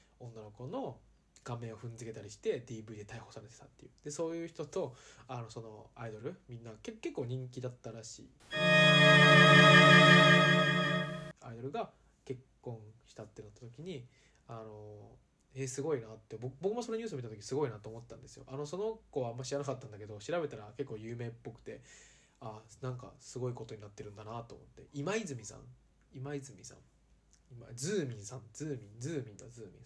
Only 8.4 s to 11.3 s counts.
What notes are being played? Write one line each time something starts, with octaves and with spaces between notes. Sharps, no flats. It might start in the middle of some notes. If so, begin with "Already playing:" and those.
D3 F3 D4 D#5 G#6 A#6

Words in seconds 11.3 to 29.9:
アイドルが結婚したってなった時にあのえー、すごいなって僕もそのニュース見た時すごいなと思ったんですよ。あのその子はあんま知らなかったんだけど調べたら結構有名っぽくてあなんかすごいことになってるんだなと思って。今泉さん。今泉さん。今ズーミンさん。ズーミン。ズーミンだズーミン。